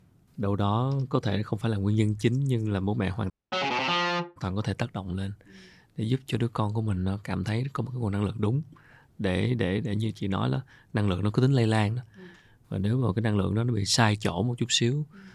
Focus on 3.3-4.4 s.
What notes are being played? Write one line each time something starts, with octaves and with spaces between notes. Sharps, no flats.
F#3
C#3
B2
C3
F3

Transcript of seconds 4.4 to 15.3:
toàn có thể tác động lên để giúp cho đứa con của mình nó cảm thấy có một cái nguồn năng lượng đúng. Để để để như chị nói là năng lượng nó có tính lây lan đó. Và nếu mà cái năng lượng đó nó bị sai chỗ một chút xíu,